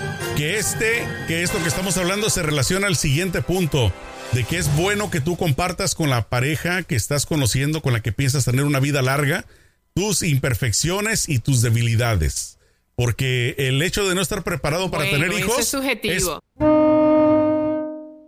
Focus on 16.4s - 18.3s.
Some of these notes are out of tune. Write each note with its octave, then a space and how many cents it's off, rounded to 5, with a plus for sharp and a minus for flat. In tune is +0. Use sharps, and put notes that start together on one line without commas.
C4 +10 D#4 -20